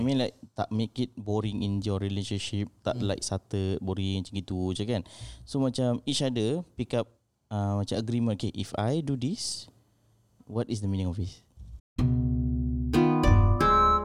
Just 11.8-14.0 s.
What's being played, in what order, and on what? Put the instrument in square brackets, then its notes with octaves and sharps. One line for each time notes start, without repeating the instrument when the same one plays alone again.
[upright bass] C#2 B2
[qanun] D#3 B3 F4
[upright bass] E1 G2 [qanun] D5
[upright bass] D1 [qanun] G#3 C5 [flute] E6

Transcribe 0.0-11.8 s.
I mean like tak make it boring in your relationship, tak Hmm. like satu boring macam gitu je kan. So macam each other pick up uh, macam agreement okay if I do this what is the meaning of it?